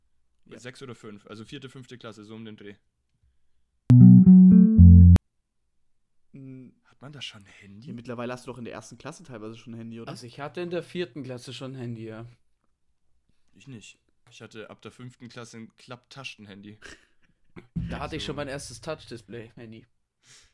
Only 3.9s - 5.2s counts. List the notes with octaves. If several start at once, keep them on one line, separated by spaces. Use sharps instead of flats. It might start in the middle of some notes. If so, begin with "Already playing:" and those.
Already playing: B2
F#3
F#3
A3
F2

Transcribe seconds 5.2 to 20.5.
Hm, Hat man da schon ein Handy? Ja, mittlerweile hast du doch in der ersten Klasse teilweise schon ein Handy, oder? Also ich hatte in der vierten Klasse schon ein Handy, ja. Ich nicht. Ich hatte ab der fünften Klasse ein Klapptaschenhandy. Da hatte ich So. schon mein erstes Touch-Display-Handy.